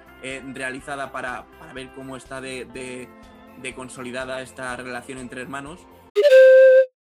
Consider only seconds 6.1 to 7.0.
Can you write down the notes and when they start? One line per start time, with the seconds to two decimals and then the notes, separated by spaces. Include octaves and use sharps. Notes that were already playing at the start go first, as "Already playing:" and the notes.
6.16 G#4
6.23 D5
6.30 C5